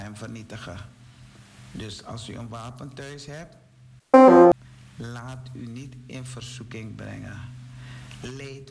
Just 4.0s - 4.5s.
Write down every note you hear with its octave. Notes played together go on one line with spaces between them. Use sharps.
C4
F3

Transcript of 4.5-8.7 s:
laat u niet in verzoeking brengen. Leed